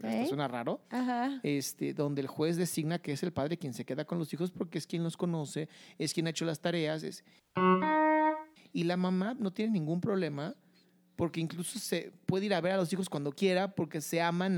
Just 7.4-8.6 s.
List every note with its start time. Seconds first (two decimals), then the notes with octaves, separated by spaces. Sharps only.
7.57 F#3
7.82 D#4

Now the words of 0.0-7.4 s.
hasta suena raro. Ajá. Este, donde el juez designa que es el padre quien se queda con los hijos porque es quien los conoce, es quien ha hecho las tareas, es-